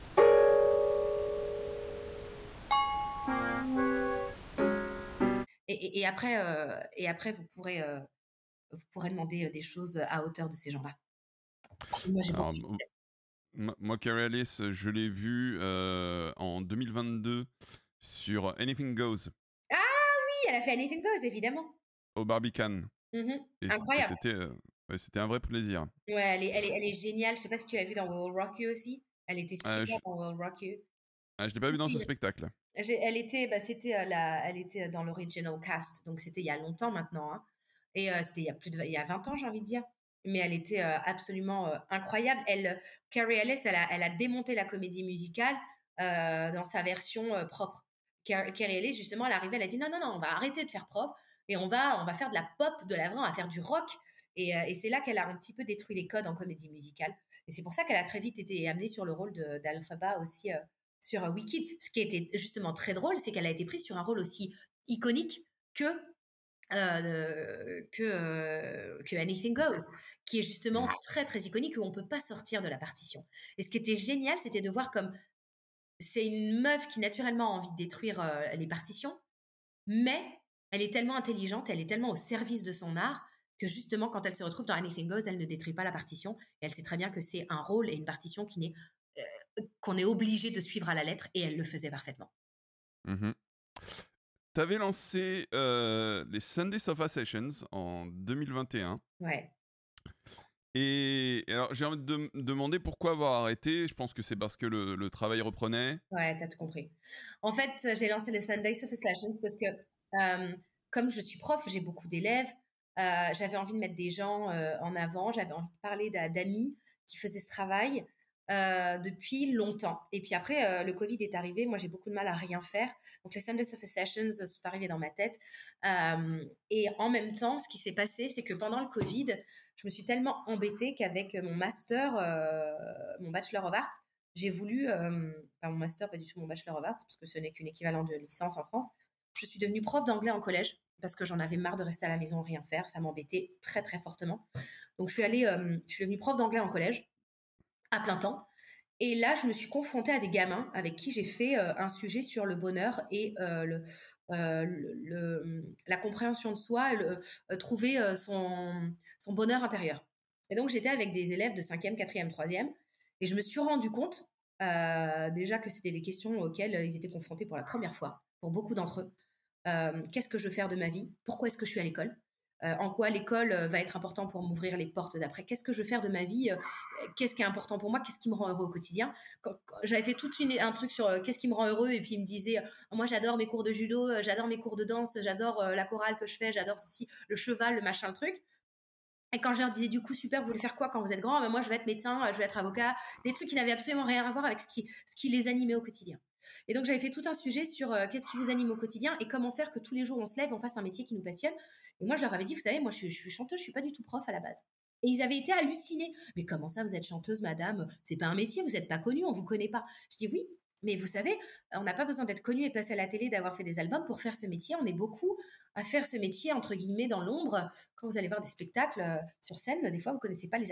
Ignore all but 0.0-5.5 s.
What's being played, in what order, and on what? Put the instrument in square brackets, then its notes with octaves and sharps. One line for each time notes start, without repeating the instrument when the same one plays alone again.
[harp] G#4 A#4 C#5 D5 G#5
[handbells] G#5 C#6
[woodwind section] A#2 A#3 [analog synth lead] C4
[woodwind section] G4 B4 C#5
[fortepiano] F#3 G#3 C#4
B2 G3